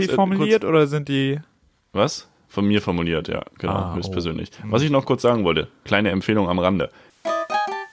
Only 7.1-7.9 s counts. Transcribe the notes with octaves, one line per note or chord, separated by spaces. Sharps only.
E4 D5 D#5
D#5 G5 G#5
G4 A5